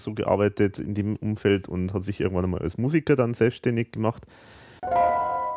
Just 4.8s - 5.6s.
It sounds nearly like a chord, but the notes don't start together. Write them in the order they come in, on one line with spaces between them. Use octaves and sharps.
F#5 C5 F5 B5 D#5